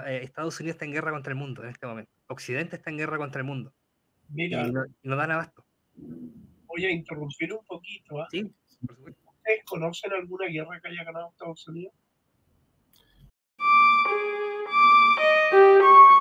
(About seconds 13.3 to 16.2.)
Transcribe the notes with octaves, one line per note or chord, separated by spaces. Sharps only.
D6
G#4
D6
D#5
G4
C#6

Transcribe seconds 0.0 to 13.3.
Eh, Estados Unidos está en guerra contra el mundo en este momento. Occidente está en guerra contra el mundo. Mira, y no, dan abasto. Voy a interrumpir un poquito. ¿ah? Sí, por supuesto. ¿Ustedes conocen alguna guerra que haya ganado Estados Unidos?